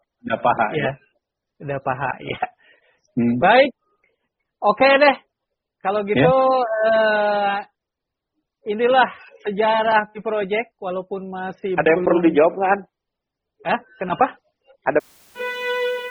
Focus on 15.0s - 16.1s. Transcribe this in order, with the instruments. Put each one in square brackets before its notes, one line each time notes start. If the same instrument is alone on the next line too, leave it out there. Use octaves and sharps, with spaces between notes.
[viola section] B4